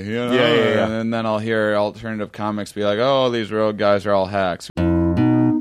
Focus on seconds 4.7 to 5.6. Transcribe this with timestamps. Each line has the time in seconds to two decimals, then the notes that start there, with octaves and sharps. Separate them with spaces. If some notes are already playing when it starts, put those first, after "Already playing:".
4.77 F2 E4
5.17 B2 D#4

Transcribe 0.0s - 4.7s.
You know? Yeah, yeah, yeah. And then I'll hear alternative comics be like, "Oh, these road guys are all hacks